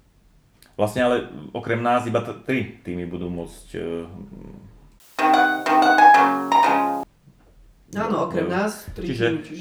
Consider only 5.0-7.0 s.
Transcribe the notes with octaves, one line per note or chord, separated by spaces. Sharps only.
C3 D#3
F#5
C3 D#3
F#5
G#5
C#3 F#3 A#3
A#5
C#3 F3 G#3